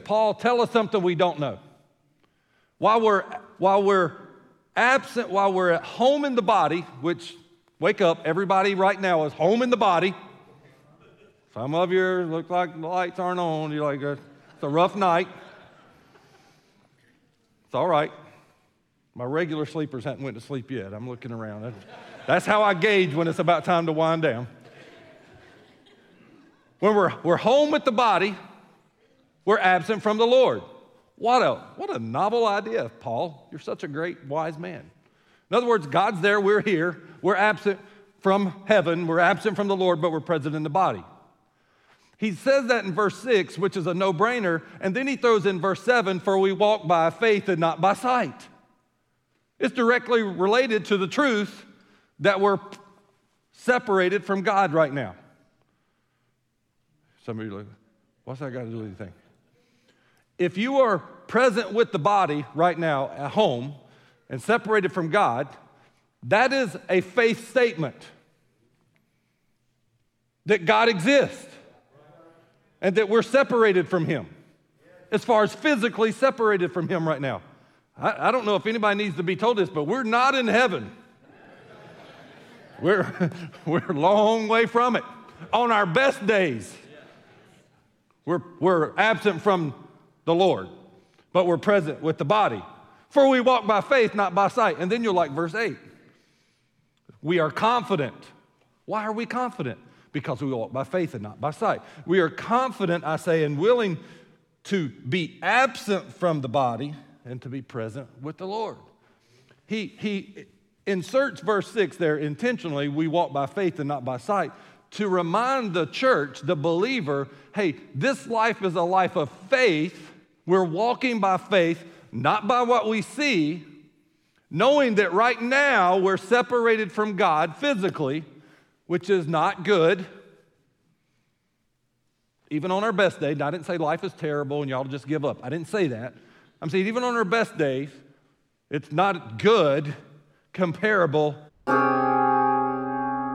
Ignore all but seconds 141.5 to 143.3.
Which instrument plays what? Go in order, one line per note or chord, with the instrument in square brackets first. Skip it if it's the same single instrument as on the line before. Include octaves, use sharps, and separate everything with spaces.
[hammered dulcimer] C3 C#4 G4 G#4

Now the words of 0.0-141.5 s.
Paul, tell us something we don't know. While we're, while we're absent, while we're at home in the body, which, wake up, everybody right now is home in the body. Some of you look like the lights aren't on. You're like, uh, it's a rough night. It's all right. My regular sleepers haven't went to sleep yet. I'm looking around. That's how I gauge when it's about time to wind down. When we're, we're home with the body, we're absent from the Lord. What a, what a novel idea, Paul. You're such a great, wise man. In other words, God's there, we're here, we're absent from heaven, we're absent from the Lord, but we're present in the body. He says that in verse 6, which is a no brainer, and then he throws in verse 7 for we walk by faith and not by sight. It's directly related to the truth that we're separated from God right now. Some of you like, what's that got to do with anything? If you are present with the body right now at home and separated from God, that is a faith statement that God exists and that we're separated from Him as far as physically separated from Him right now. I, I, don't know if anybody needs to be told this, but we're not in heaven. We're, we're a long way from it. On our best days, we're, we're absent from the Lord, but we're present with the body. For we walk by faith, not by sight. And then you'll like verse 8. We are confident. Why are we confident? Because we walk by faith and not by sight. We are confident, I say, and willing to be absent from the body and to be present with the Lord. He, he inserts verse 6 there intentionally we walk by faith and not by sight to remind the church, the believer, hey, this life is a life of faith we're walking by faith, not by what we see, knowing that right now we're separated from God physically, which is not good. Even on our best day, I didn't say life is terrible and y'all just give up. I didn't say that. I'm saying even on our best days, it's not good comparable